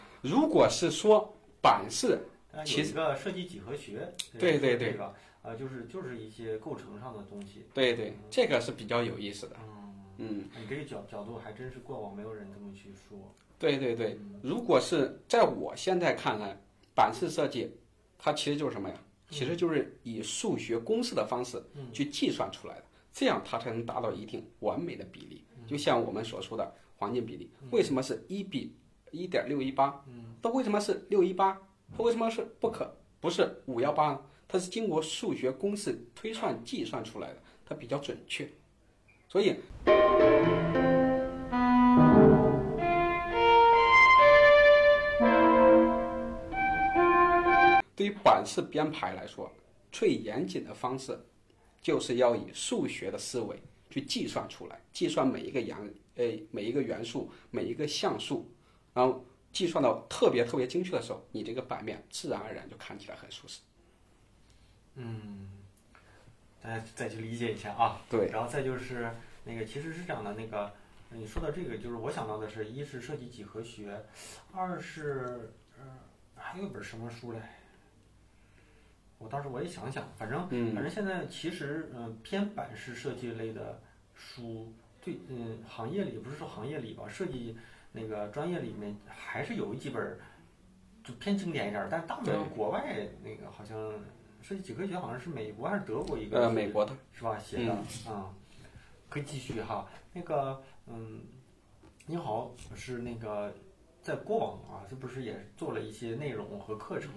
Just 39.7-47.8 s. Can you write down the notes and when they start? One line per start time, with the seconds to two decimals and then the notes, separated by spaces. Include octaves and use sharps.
39.87 F4 G4 D#5 F#5 G5
40.20 A#2 D3 E4 A4
40.43 E3 F4
40.75 C4
41.52 B3
41.97 D#3 B3
42.12 C#2 G3 A4
42.79 F4
43.33 A#4
43.75 C6
44.19 D5
45.20 A#3 E4 C5
46.54 G5
46.96 F4
47.49 G5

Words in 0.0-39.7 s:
如果是说版式，其实个设计几何学，对对对，这个呃，就是就是一些构成上的东西。对对，这个是比较有意思的。嗯嗯，你这个角角度还真是过往没有人这么去说。对对对，如果是在我现在看来，版式设计。它其实就是什么呀？其实就是以数学公式的方式去计算出来的，这样它才能达到一定完美的比例。就像我们所说的黄金比例，为什么是一比一点六一八？它为什么是六一八？它为什么是不可不是五幺八呢？它是经过数学公式推算计算出来的，它比较准确。所以